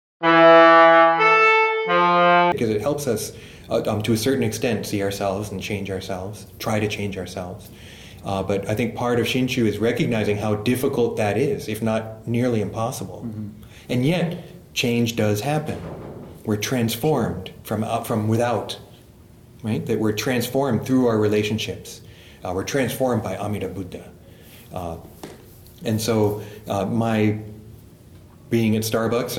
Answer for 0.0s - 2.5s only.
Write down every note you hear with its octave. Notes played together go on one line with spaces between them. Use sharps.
E3
A4
F3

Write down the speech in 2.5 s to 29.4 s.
because it helps us, uh, um, to a certain extent, see ourselves and change ourselves, try to change ourselves. Uh, but I think part of Shinshu is recognizing how difficult that is, if not nearly impossible. And yet, change does happen. We're transformed from up from without, right? That we're transformed through our relationships. Uh, we're transformed by Amida Buddha. Uh, and so, uh, my being at Starbucks